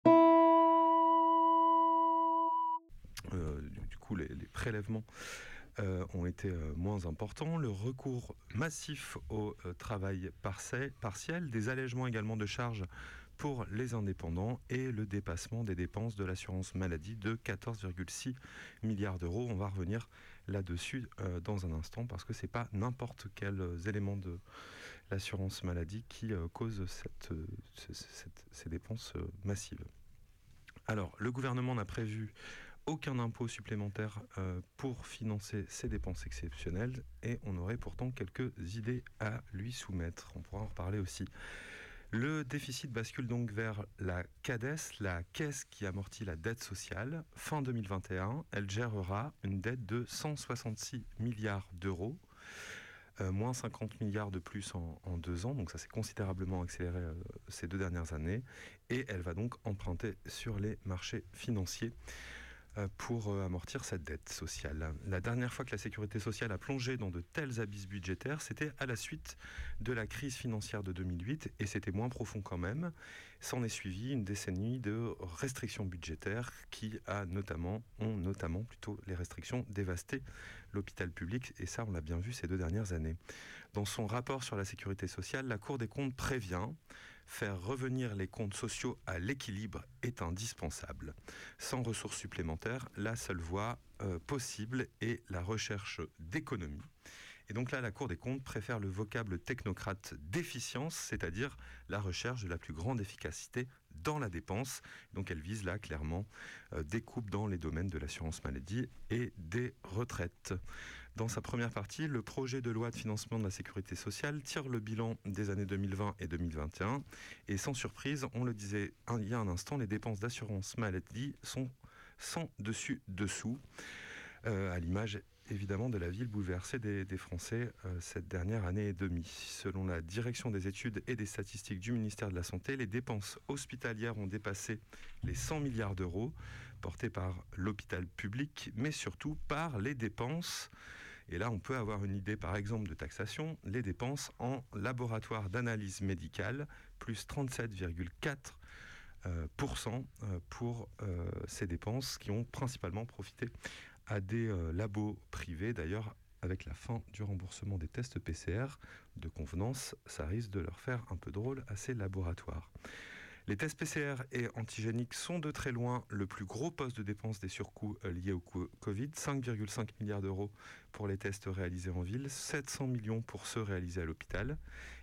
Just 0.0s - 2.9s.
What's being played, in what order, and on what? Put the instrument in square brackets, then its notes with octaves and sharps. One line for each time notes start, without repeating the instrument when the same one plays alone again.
[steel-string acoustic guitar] E4 [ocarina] B5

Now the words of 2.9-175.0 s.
euh, du coup les, prélèvements euh, ont été euh, moins importants, le recours massif au travail partiel, des allègements également de charges pour les indépendants et le dépassement des dépenses de l'assurance maladie de 14,6 milliards d'euros. On va revenir là-dessus euh, dans un instant parce que ce n'est pas n'importe quel euh, élément de l'assurance maladie qui euh, cause cette, ces dépenses massives. Alors, le gouvernement n'a prévu aucun impôt supplémentaire pour financer ces dépenses exceptionnelles et on aurait pourtant quelques idées à lui soumettre. On pourra en reparler aussi. Le déficit bascule donc vers la CADES, la caisse qui amortit la dette sociale. Fin 2021, elle gérera une dette de 166 milliards d'euros. Euh, moins 50 milliards de plus en, deux ans, donc ça s'est considérablement accéléré euh, ces deux dernières années, et elle va donc emprunter sur les marchés financiers. Euh, pour euh, amortir cette dette sociale. La dernière fois que la sécurité sociale a plongé dans de tels abysses budgétaires, c'était à la suite de la crise financière de 2008 et c'était moins profond quand même. S'en est suivi une décennie de restrictions budgétaires qui a notamment, ont notamment plutôt les restrictions dévasté l'hôpital public et ça on l'a bien vu ces deux dernières années. Dans son rapport sur la sécurité sociale, la Cour des comptes prévient Faire revenir les comptes sociaux à l'équilibre est indispensable. Sans ressources supplémentaires, la seule voie euh, possible est la recherche d'économies. Et donc là, la Cour des comptes préfère le vocable technocrate d'efficience, c'est-à-dire la recherche de la plus grande efficacité dans la dépense. Donc elle vise là clairement euh, des coupes dans les domaines de l'assurance maladie et des retraites. Dans sa première partie, le projet de loi de financement de la sécurité sociale tire le bilan des années 2020 et 2021. Et sans surprise, on le disait il y a un instant, les dépenses d'assurance maladie sont sans dessus-dessous, euh, à l'image évidemment de la ville bouleversée des, Français euh, cette dernière année et demie. Selon la direction des études et des statistiques du ministère de la Santé, les dépenses hospitalières ont dépassé les 100 milliards d'euros, portés par l'hôpital public, mais surtout par les dépenses. Et là, on peut avoir une idée, par exemple, de taxation, les dépenses en laboratoire d'analyse médicale, plus 37,4% euh, euh, pour euh, ces dépenses qui ont principalement profité à des labos privés. D'ailleurs, avec la fin du remboursement des tests PCR de convenance, ça risque de leur faire un peu drôle à ces laboratoires. Les tests PCR et antigéniques sont de très loin le plus gros poste de dépense des surcoûts euh, liés au Covid. 5,5 milliards d'euros pour les tests réalisés en ville, 700 millions pour ceux réalisés à l'hôpital.